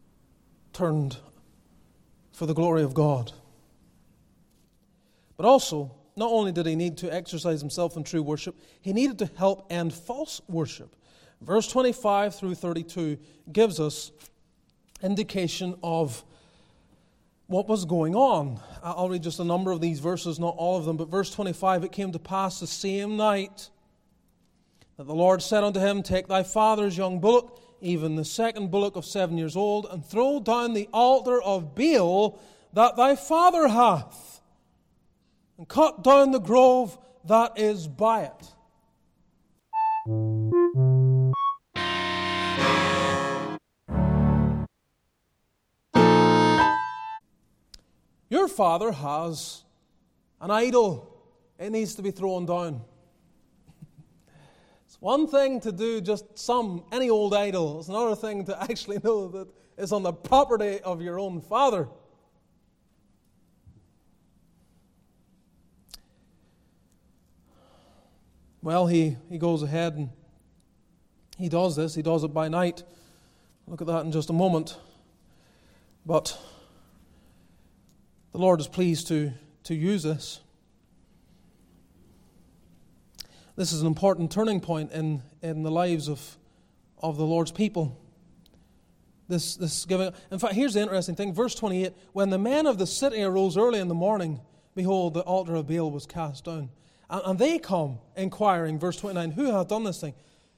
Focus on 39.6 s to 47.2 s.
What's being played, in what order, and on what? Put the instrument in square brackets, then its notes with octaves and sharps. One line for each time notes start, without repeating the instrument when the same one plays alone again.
[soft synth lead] A5
A2
F4
C3
C#6
[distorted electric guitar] F#2 D#4 [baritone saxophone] F4
[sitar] G#2 E3 F3 [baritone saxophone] C#3
[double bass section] D2 A2 F#3 A3
[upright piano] A#2 F3 A4 [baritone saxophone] D#4
[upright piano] A5 B5 G6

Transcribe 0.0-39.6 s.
turned for the glory of God. But also, not only did he need to exercise himself in true worship, he needed to help end false worship. Verse 25 through 32 gives us indication of what was going on. I'll read just a number of these verses, not all of them, but verse 25 it came to pass the same night that the Lord said unto him, Take thy father's young bullock even the second bullock of seven years old, and throw down the altar of Baal that thy father hath, and cut down the grove that is by it.